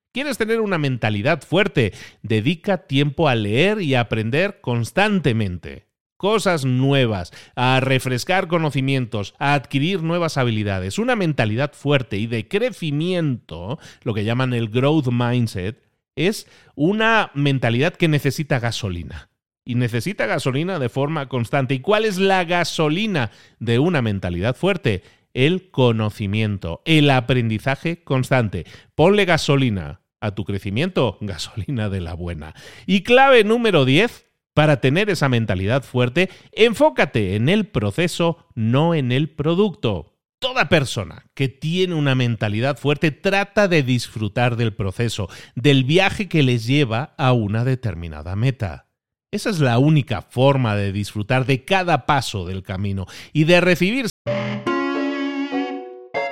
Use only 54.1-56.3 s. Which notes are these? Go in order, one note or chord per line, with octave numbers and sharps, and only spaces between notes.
B2 G#3 D5
C#4 F4
D4 E4 A4
F#4 B4
A4 C#5 F5 A#5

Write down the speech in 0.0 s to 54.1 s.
¿Quieres tener una mentalidad fuerte? Dedica tiempo a leer y aprender constantemente cosas nuevas, a refrescar conocimientos, a adquirir nuevas habilidades, una mentalidad fuerte y de crecimiento, lo que llaman el growth mindset, es una mentalidad que necesita gasolina. Y necesita gasolina de forma constante. ¿Y cuál es la gasolina de una mentalidad fuerte? El conocimiento, el aprendizaje constante. Ponle gasolina a tu crecimiento, gasolina de la buena. Y clave número 10, para tener esa mentalidad fuerte, enfócate en el proceso, no en el producto. Toda persona que tiene una mentalidad fuerte trata de disfrutar del proceso, del viaje que les lleva a una determinada meta. Esa es la única forma de disfrutar de cada paso del camino y de recibir